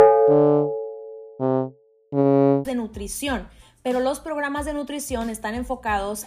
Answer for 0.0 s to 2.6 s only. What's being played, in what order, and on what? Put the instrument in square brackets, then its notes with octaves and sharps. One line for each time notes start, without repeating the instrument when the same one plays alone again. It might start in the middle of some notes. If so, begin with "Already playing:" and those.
Already playing: [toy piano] A4 C#5 F5 G#5
[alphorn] D3
C3
C#3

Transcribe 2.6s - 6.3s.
de nutrición. Pero los programas de nutrición están enfocados